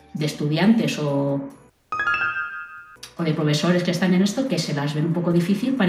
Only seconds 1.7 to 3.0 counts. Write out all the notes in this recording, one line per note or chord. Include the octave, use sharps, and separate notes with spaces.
D#6
G#6
F6
E7
G6